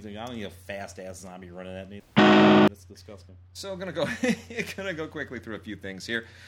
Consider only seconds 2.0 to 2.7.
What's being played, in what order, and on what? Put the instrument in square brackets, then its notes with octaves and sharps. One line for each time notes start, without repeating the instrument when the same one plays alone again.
[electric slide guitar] G#3 D#4 F#4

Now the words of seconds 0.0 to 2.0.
I don't need a fast ass zombie running at me.